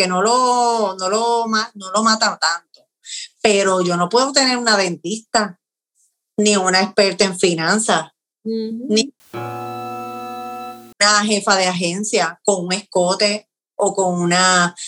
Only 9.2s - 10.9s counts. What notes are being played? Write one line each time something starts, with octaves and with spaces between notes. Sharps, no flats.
A#2 B3 C#4 E6